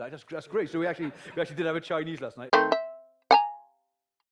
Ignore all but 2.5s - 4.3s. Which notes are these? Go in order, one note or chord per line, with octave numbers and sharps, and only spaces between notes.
D#3 A3 C4
E5
F#5 G#5 A#5